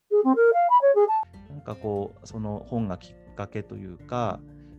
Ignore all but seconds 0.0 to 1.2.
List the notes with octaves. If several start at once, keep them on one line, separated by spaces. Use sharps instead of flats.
G#4
C4
A#4
F5
B5
C#5
G#4
A5